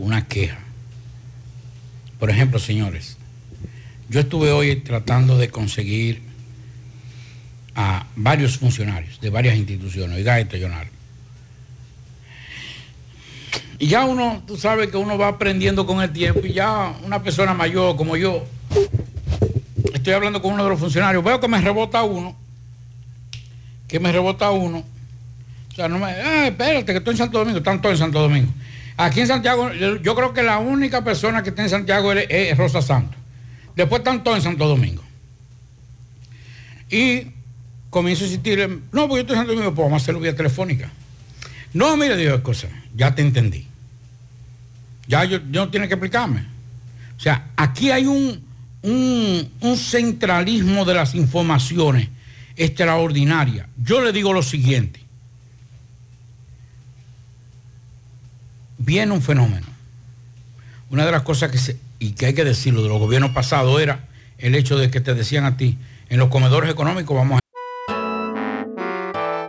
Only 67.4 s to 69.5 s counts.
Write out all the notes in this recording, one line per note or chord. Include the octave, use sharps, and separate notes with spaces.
B4 B5
F#2 A3 B3 C#4 E6
G#2 C4
F#3 F4 G4
E3 A4 D5 G5